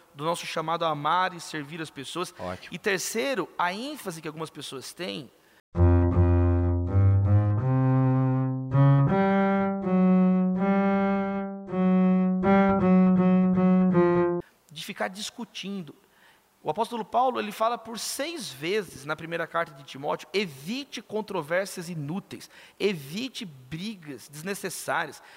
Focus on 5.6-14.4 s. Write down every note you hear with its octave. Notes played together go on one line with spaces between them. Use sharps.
F2
F2
G2
G#2
C3
C#3
G3
F#3
G3
F#3
G3
F#3
F#3
F#3
F3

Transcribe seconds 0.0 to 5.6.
do nosso chamado a amar e servir as pessoas. Ótimo. E terceiro, a ênfase que algumas pessoas têm